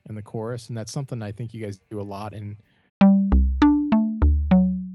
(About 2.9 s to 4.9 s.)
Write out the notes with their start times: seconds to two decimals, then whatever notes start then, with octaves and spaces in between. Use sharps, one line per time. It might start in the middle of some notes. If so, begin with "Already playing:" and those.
3.01 G3
3.32 C2
3.62 D4
3.92 A3
4.22 D2
4.51 F#3